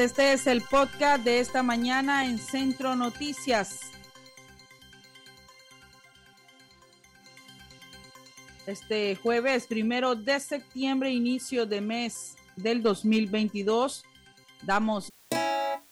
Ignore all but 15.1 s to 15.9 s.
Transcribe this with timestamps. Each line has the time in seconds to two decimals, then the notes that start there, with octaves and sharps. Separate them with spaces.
15.32 C#4 E4